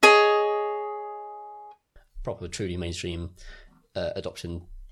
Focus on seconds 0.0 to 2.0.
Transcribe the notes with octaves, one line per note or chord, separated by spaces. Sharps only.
G#4 C#5 D#5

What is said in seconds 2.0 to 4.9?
proper, truly mainstream uh, adoption